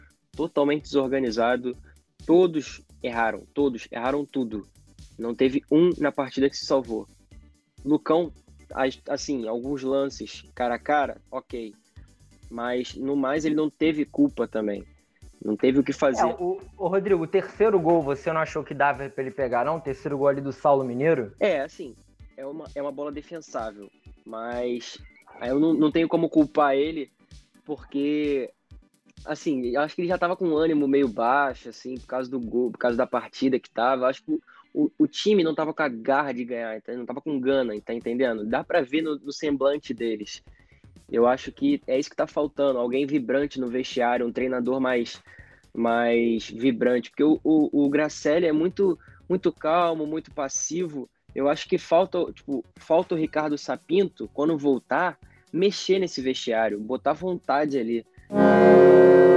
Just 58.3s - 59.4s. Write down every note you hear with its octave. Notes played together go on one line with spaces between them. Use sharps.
F#2 C#3 F3 G#3